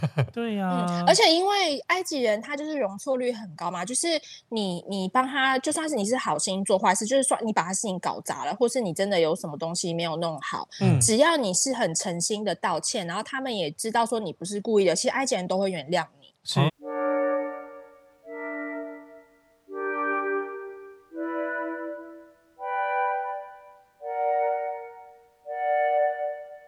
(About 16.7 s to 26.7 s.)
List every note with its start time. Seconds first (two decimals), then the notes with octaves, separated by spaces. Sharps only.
16.79 D4 A#4 C#5 F#5
18.24 D4 A#4 E5
19.68 D4 G4 A#4
21.12 E4 B4 D5
22.57 B4 D5 G5 B5
24.01 A#4 D5 F#5
25.46 A#4 D5 F#5